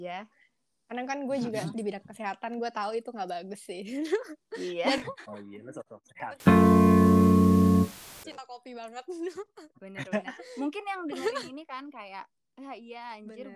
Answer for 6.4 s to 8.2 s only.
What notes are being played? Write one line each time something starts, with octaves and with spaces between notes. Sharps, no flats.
F#2 A3 F4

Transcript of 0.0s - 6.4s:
aja Karena kan gue juga di bidang kesehatan, gue tahu itu nggak bagus sih. iya oh iya, lo sosok Aku sehat.